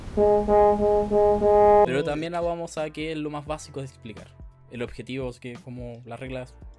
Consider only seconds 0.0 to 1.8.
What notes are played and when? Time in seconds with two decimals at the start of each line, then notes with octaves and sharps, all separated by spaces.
0.17 G#3
0.48 G#3
0.80 G#3
1.11 G#3
1.42 G#3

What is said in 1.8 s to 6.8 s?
Pero también vamos a que es lo más básico de explicar. El objetivo es que, como las reglas